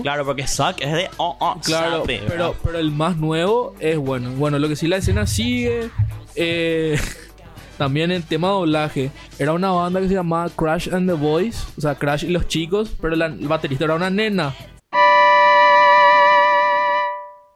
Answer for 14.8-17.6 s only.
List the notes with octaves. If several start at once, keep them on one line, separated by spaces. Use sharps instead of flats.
D5 B5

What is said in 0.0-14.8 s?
Claro, porque suck es de oh, oh, Claro, pero, ¿verdad? pero el más nuevo es bueno. Bueno, lo que sí la escena sigue. eh, también el tema doblaje. Era una banda que se llamaba Crash and the Boys. O sea, Crash y los chicos. Pero la, el baterista era una nena.